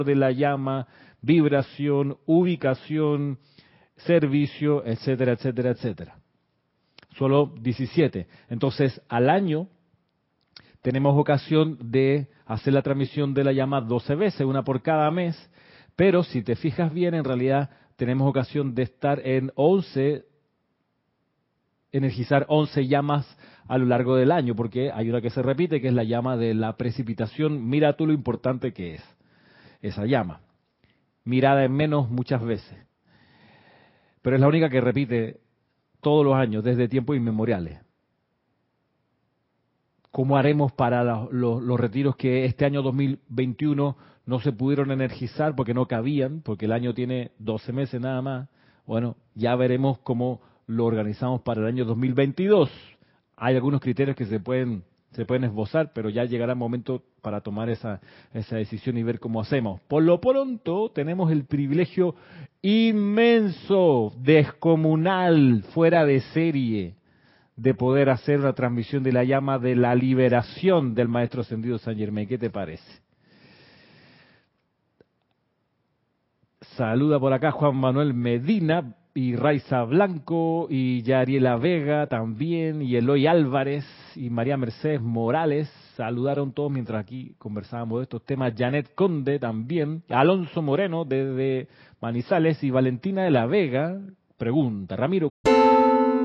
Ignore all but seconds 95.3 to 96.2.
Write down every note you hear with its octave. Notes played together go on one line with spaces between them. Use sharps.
B3 C4 A4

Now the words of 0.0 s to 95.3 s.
de la llama, vibración, ubicación, servicio, etcétera, etcétera, etcétera. Solo 17. Entonces, al año tenemos ocasión de hacer la transmisión de la llama 12 veces, una por cada mes, pero si te fijas bien, en realidad tenemos ocasión de estar en 11, energizar 11 llamas a lo largo del año, porque hay una que se repite, que es la llama de la precipitación. Mira tú lo importante que es esa llama. Mirada en menos muchas veces. Pero es la única que repite todos los años, desde tiempos inmemoriales. ¿Cómo haremos para los, los retiros que este año 2021 no se pudieron energizar porque no cabían, porque el año tiene 12 meses nada más. Bueno, ya veremos cómo lo organizamos para el año 2022. Hay algunos criterios que se pueden se pueden esbozar, pero ya llegará el momento para tomar esa, esa decisión y ver cómo hacemos. Por lo pronto, tenemos el privilegio inmenso, descomunal, fuera de serie, de poder hacer la transmisión de la llama de la liberación del Maestro Ascendido San Germán. ¿Qué te parece? Saluda por acá Juan Manuel Medina y Raiza Blanco y Yariela Vega también y Eloy Álvarez y María Mercedes Morales. Saludaron todos mientras aquí conversábamos de estos temas. Janet Conde también. Alonso Moreno desde Manizales y Valentina de la Vega. Pregunta, Ramiro,